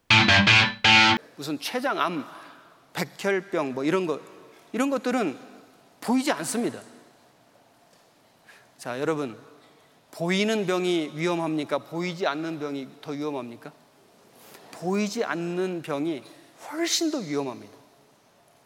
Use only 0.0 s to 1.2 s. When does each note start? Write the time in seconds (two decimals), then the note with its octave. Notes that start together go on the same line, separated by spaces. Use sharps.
0.11 A2
0.29 G2
0.48 A2
0.85 A2